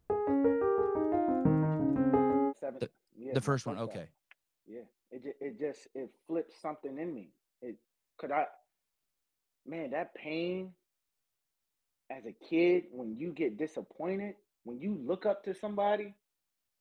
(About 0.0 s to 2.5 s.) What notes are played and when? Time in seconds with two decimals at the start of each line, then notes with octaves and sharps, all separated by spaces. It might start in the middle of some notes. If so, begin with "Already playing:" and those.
0.10 G#4
0.27 C#4
0.44 A#4
0.61 G4
0.78 G#4
0.95 D#4
1.12 F4
1.28 C4
1.45 D#3
1.62 D#4
1.79 C#3
1.96 C4
2.13 G#4
2.30 C#4